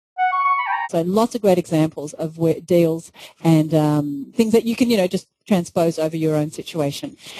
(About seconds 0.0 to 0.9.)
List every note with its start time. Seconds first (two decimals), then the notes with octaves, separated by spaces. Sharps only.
0.18 F#5
0.32 C#6
0.45 C#6
0.58 B5
0.67 G5
0.72 A#5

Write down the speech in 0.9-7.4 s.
So lots of great examples of deals and um, things that you can, you know, just transpose over your own situation.